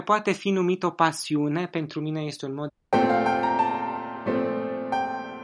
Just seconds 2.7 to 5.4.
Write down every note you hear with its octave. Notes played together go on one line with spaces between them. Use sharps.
A#2 A3 C4 G5
F5
G5
A#5
A5
A#2 F3 A3 C4
G5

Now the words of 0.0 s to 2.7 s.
poate fi numit o pasiune, pentru mine este un mod